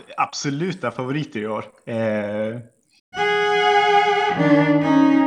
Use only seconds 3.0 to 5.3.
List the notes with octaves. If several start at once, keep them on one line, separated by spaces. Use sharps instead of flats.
G#4 F#5
D#3 D4
C#4 D#4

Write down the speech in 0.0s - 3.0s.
absoluta favoriter i år. Eh,